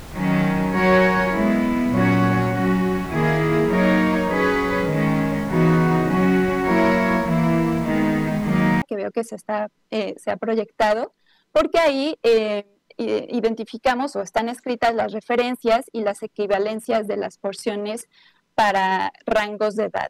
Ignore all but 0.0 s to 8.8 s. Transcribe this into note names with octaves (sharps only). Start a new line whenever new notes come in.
D#3 F#3 C#4
F#3 C#4 F#4 A#4 C#5
G#3 B3 E4
A#2 F#3 C#4 F#4 C#5
F#3 C#4 F#4
D#3 A#3 E4 G#4
F#3 A#3 D#4 A#4 C#5
F#3 C#4 G#4 B4
D#3 G#3 C#4
C#3 E3 B3 D#4 F#4
F#3 C#4 F#4
F#3 A#3 E4 A#4 C#5
E3 A#3 E4
D#3 G#3 B3 D#4
D#3 F#3 A#3 D#4